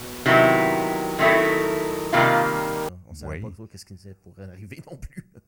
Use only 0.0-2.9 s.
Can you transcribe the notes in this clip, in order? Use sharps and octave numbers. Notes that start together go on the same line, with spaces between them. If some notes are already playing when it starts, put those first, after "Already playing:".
Already playing: B2
C3 D#3 F#3 B3 E4
D#3 F#3 A3 C4 E4
C3 D#3 G3 A#3 F4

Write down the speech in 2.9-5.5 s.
on ne savait pas trop ce qui pourrait arriver non plus.